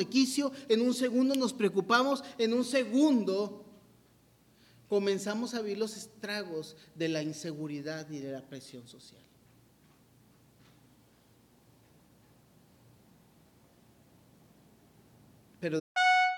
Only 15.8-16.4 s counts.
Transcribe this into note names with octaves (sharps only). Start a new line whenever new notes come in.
F#5